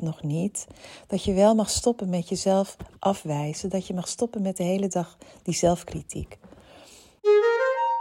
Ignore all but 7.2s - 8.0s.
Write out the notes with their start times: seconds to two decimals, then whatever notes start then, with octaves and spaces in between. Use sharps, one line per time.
7.24 G#4
7.41 A#4
7.58 C5
7.76 A#5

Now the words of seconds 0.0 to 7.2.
nog niet, dat je wel mag stoppen met jezelf afwijzen. Dat je mag stoppen met de hele dag die zelfkritiek.